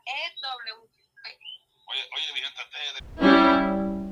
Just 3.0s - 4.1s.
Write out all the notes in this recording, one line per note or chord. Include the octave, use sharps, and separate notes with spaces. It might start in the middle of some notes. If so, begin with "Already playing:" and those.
G3 C#4 E4